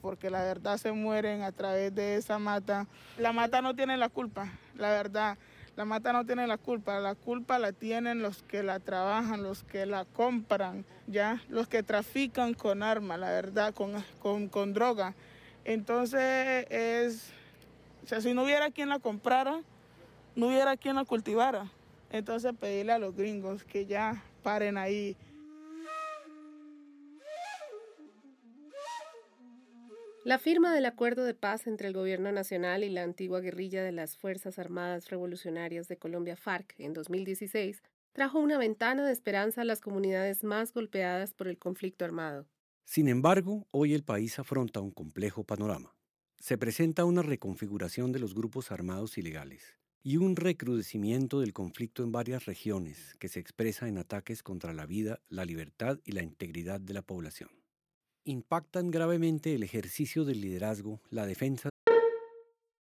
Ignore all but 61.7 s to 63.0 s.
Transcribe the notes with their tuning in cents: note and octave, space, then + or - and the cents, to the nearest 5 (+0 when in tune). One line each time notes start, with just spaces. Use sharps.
A#4 -25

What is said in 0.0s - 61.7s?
porque la verdad se mueren a través de esa mata. La mata no tiene la culpa, la verdad. La mata no tiene la culpa, la culpa la tienen los que la trabajan, los que la compran, ya, los que trafican con armas, la verdad, con, con, con droga. Entonces es, o sea, si no hubiera quien la comprara, no hubiera quien la cultivara. Entonces pedirle a los gringos que ya paren ahí La firma del acuerdo de paz entre el Gobierno Nacional y la antigua guerrilla de las Fuerzas Armadas Revolucionarias de Colombia FARC en 2016 trajo una ventana de esperanza a las comunidades más golpeadas por el conflicto armado. Sin embargo, hoy el país afronta un complejo panorama. Se presenta una reconfiguración de los grupos armados ilegales y un recrudecimiento del conflicto en varias regiones que se expresa en ataques contra la vida, la libertad y la integridad de la población impactan gravemente el ejercicio del liderazgo, la defensa